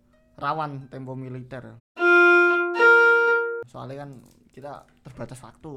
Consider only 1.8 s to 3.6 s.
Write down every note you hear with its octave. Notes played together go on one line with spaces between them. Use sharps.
F4
A#4